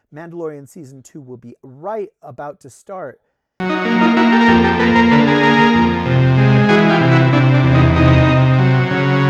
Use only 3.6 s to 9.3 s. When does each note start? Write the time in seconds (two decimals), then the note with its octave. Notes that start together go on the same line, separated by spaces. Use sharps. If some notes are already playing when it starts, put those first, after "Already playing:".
Already playing: F#3
3.69 D#4
3.85 A#3
4.01 D#4 F4
4.17 A#3 E4 F#4
4.32 G4 A4
4.41 A#4
4.48 F2 G4 A4
4.64 G4 A4
4.79 A#3 A4 B4
4.95 A#4 C5
5.11 D3 A4 B4
5.27 G#4 A#4
5.43 A#3
5.75 F2
6.06 C3
6.38 G#3
6.69 E3 F#4 G#4
6.90 F4 G4
7.01 C3
7.11 E4 F#4
7.32 C3 D4 E4
7.54 D4
7.64 E2
7.75 D#4
7.96 C3 D#4
8.27 C3
8.58 F#3
8.91 C#3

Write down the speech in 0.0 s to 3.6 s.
Mandalorian season two will be right about to start,